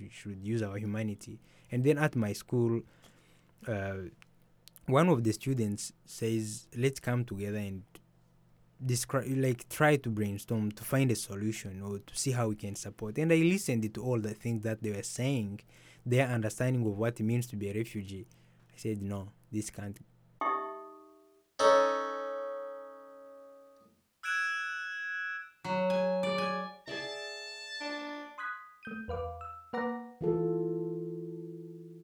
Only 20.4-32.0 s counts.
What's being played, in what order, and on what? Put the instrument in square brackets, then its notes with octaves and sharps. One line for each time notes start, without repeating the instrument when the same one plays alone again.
[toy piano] D#4 G4 D#5 E5 C#6 D#6
[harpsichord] C#4 D#4 A4
[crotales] E6 F#6 G#6 D7 E7
[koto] F#3
G#5
D5
G#5
[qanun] G#4 D5 E5 [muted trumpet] A5
[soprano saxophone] D4
[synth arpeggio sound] C6 D#6 F#6 G#6 B6
A3 G6 D#7
E2 B4 F5 D6
E6
A#3 B4 F#5 A#5 D6 A#6
[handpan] E3 F4 A4